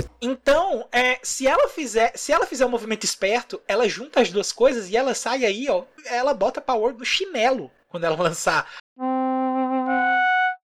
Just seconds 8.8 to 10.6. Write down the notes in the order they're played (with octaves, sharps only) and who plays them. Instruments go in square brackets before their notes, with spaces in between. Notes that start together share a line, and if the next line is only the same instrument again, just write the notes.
[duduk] C4
[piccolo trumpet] F#5